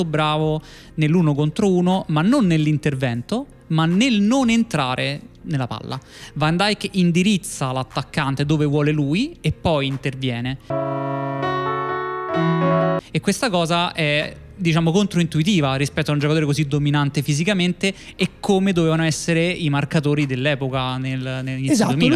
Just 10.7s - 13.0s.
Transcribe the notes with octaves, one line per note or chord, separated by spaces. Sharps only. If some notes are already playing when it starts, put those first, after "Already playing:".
Already playing: C#3 E4
F#4
A4
F#4
E4
E3 F#4
C#4
E4
F#4